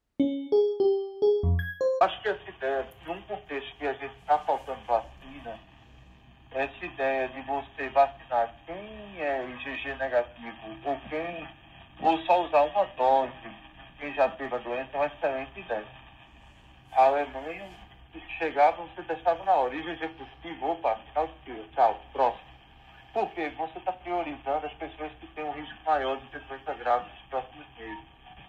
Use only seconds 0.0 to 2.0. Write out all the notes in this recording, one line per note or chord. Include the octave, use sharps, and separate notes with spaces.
C#4
G#4
G4
G#4
F2
G#6
C5